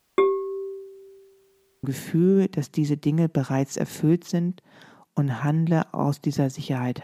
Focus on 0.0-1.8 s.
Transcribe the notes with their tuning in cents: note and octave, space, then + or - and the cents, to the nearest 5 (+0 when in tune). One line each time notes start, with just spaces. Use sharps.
G4 -15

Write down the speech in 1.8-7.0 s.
Gefühl, dass diese Dinge bereits erfüllt sind und handle aus dieser Sicherheit